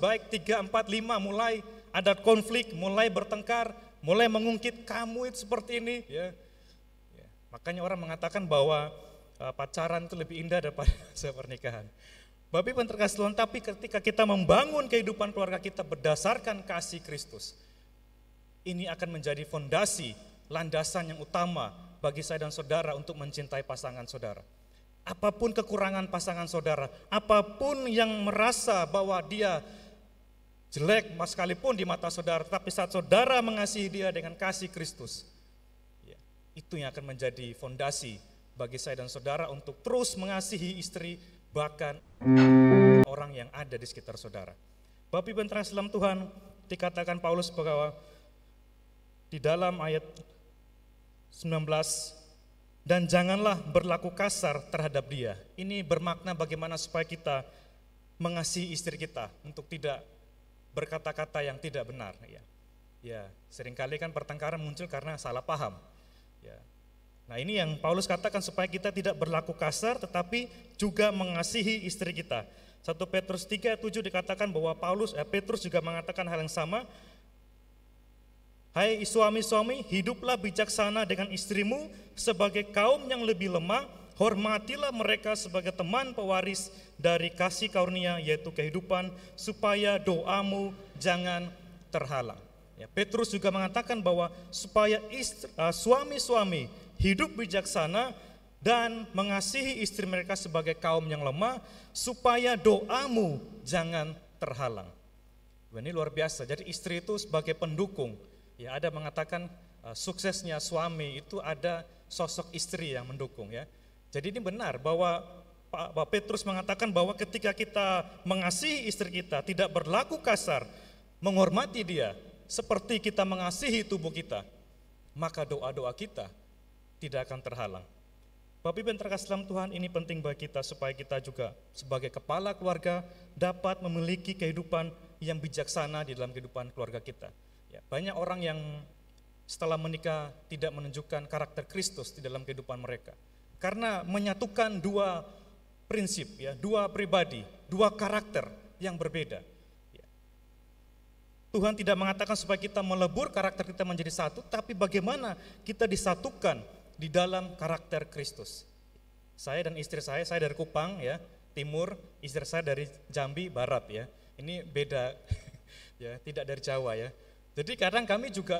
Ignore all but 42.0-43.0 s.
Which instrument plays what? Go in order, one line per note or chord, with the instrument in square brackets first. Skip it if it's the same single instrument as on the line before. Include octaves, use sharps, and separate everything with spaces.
[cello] C3 [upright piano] C4
[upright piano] C4
G3